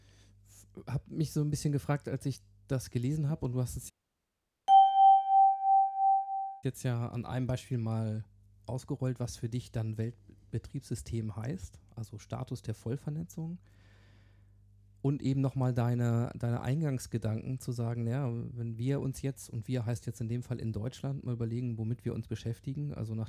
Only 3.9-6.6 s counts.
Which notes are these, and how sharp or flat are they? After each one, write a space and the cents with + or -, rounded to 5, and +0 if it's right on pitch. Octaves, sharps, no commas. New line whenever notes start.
G5 -10